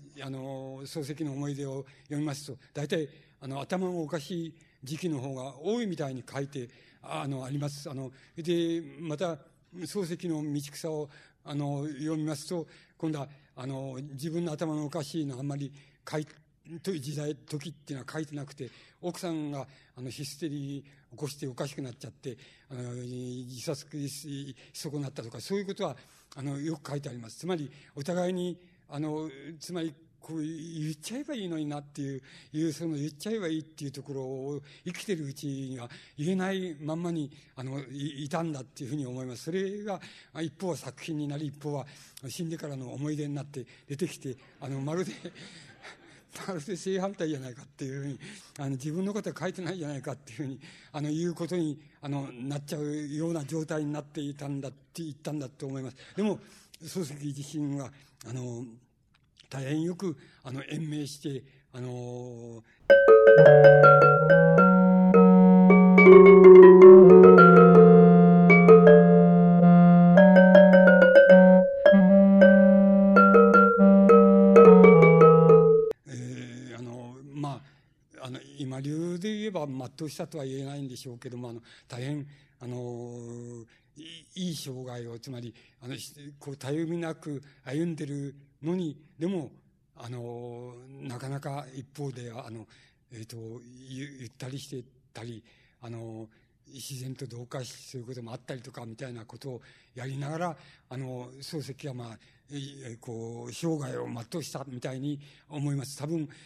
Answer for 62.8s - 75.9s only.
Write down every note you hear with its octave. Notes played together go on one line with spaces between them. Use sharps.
C#5
A4
C#5
D#3 C#5
D3 D5
C#5
B4
D3 B4
D#3
E3 C#5
F#3 B4
F#3 A#4
G#4
G#4
F#4
G4
G4
F#4
F#4
F4
G3 F#4
F3
F#3 A4
A#4
F3 B4
A#4
A4
G#4
A4
D5
F3
F#3 D5
C#5
D5
C#5
C5
C5
C#5
F#3 C#5
D5
G3
F#3
G3
C#5
B4
A#4
G3 B4
G3
G3 A#4
A#4
F#3 A4
G#4
E3
G#4
A#4
A4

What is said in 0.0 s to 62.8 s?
あの、漱石の思い出を読みますと、大体、あの、頭がおかしい時期の方が多いみたいに書いて、あの、あります。あの、で、また、漱石の道草を、あの、読みますと、今度は、あの、自分の頭のおかしいのあんまり書いという時代、時っていうのは書いてなくて、奥さんが、あの、ヒステリー起こしておかしくなっちゃって、あの、自殺し損なったとか、そういうことは、あの、よく書いてあります。つまり、お互いに、あの、つまり、こう言っちゃえばいいのになっていう、いうその言っちゃえばいいっていうところを生きてるうちには言えないまんまに、あの、いたんだっていうふうに思います。それが、一方は作品になり、一方は死んでからの思い出になって出てきて、あの、まるでまるで正反対じゃないかっていうふうに、あの、自分のことは書いてないじゃないかっていうふうに、あの、言うことに、あの、なっちゃうような状態になっていたんだって言ったんだと思います。でも、漱石自身は、あの、大変よく、あの、延命して、あの、